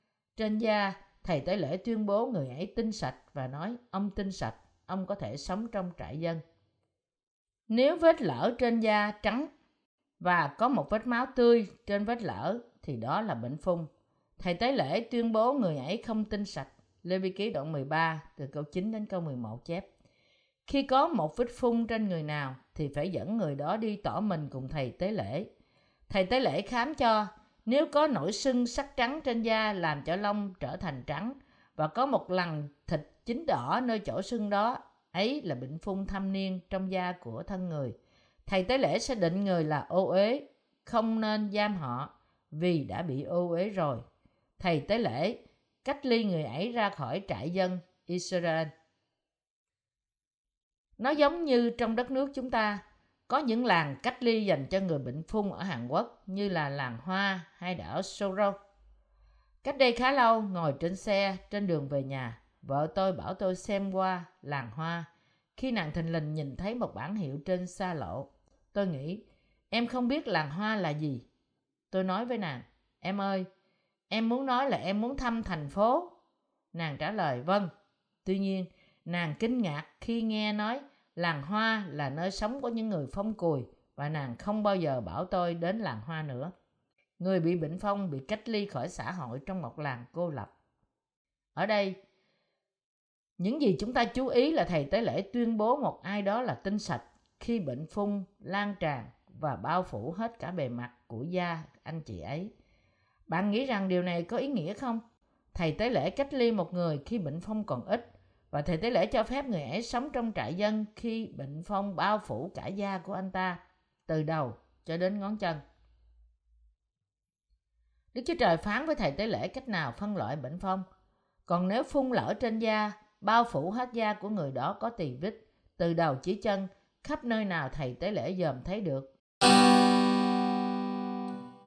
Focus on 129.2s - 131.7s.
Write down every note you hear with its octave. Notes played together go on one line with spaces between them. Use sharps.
G3 B3 D#4 F#4